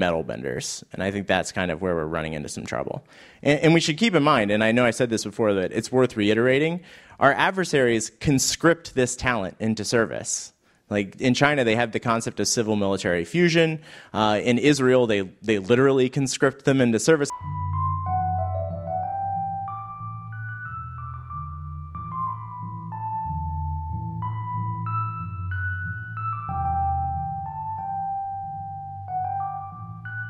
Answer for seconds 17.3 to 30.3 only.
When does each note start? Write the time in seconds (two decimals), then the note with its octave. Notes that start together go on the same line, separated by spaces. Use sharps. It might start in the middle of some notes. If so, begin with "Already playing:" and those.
Already playing: B5
17.41 F#2 D3
17.73 C6
18.06 F#2 E3 F#5
18.38 E5
18.55 D5
18.71 G2 E3 E5
18.87 F#5
19.03 G5
19.35 A2 E3
19.68 D6
20.00 A2 E3
20.32 F#6
20.49 F#6
20.65 E2 B2 E6
20.98 D6
21.14 D6
21.30 E2 D3 D6
21.95 A2 E3 D6
22.12 C6
22.27 B5
22.60 A2 E3
22.92 A5
23.24 E2 D3
23.89 A2 E3
24.22 B5
24.54 A2 E3
24.86 E6
25.19 F#2 E3
25.51 F#6
25.84 A2 E3
26.17 E6
26.33 D6
26.49 E2 C3 E3 G5
26.65 G5
27.14 G2 D3
27.46 A5
27.78 G2 E3 G5
28.43 G2 D3
29.08 G2 D3 F#5
29.25 G5
29.40 D6
29.73 A2 E3
30.05 F#6